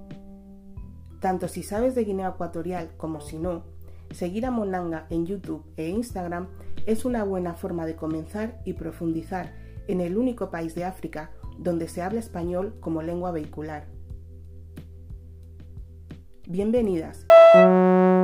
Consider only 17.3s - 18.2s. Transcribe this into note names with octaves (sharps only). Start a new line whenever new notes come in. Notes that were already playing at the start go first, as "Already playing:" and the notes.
Already playing: E5
F#3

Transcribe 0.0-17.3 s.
Tanto si sabes de Guinea Ecuatorial como si no, seguir a Monanga en YouTube e Instagram es una buena forma de comenzar y profundizar en el único país de África donde se habla español como lengua vehicular. Bienvenidas